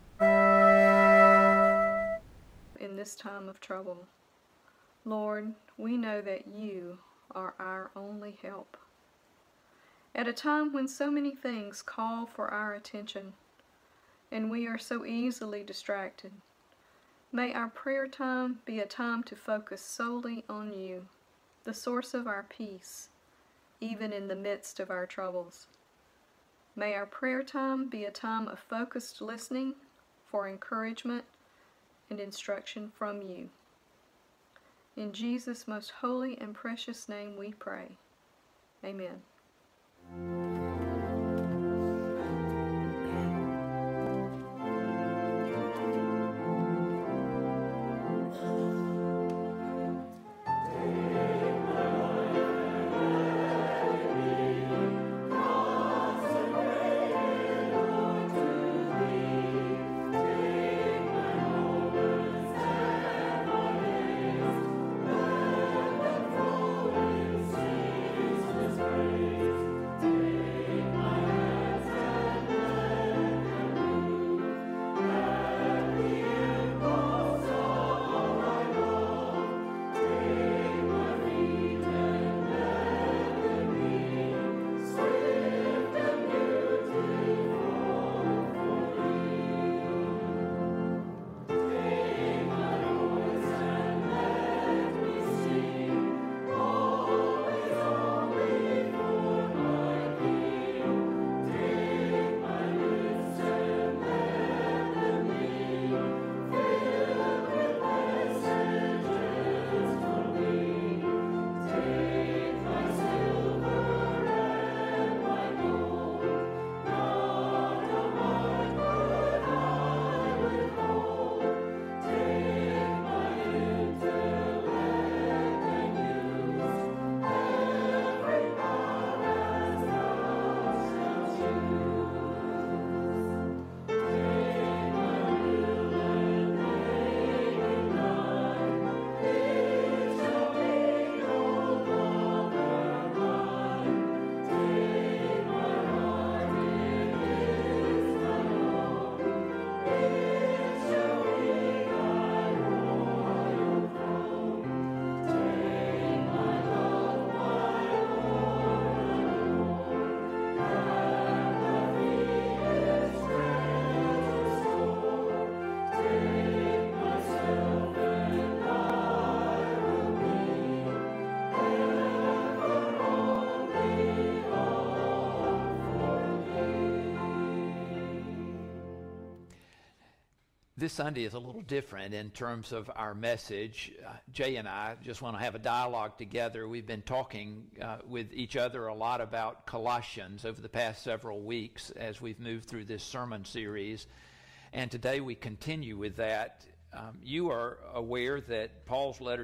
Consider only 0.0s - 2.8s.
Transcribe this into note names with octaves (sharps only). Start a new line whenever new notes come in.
G3 E5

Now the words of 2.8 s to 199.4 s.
in this time of trouble. Lord, we know that you are our only help. At a time when so many things call for our attention and we are so easily distracted, may our prayer time be a time to focus solely on you, the source of our peace, even in the midst of our troubles. May our prayer time be a time of focused listening for encouragement and instruction from you. In Jesus' most holy and precious name we pray. Amen. Thank you. This Sunday is a little different in terms of our message. Uh, Jay and I just want to have a dialogue together. We've been talking uh, with each other a lot about Colossians over the past several weeks as we've moved through this sermon series. And today we continue with that. Um, you are aware that Paul's letter